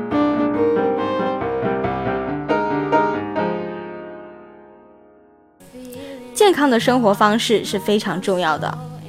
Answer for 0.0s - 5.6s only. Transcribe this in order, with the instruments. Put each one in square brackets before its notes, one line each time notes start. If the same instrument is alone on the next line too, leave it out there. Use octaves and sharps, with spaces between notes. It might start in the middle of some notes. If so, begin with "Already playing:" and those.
Already playing: [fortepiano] A#2 G#3
[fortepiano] C2 [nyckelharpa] D4
[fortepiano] A#2 G#3
[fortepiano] G#2 [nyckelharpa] A#4
[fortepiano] G3 C4
[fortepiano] G#2 [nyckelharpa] C5
[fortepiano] G3 C4
[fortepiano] C2 [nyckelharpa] A#4
[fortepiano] C3 G3
[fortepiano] C2 [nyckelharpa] G4
[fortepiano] C3 G3
D3
G#3 D#4 A#4
[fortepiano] D3 [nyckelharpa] G4
[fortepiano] G#3 D#4 A#4
G#2
F3 G#3 D#4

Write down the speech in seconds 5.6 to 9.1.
健康的生活方式是非常重要的，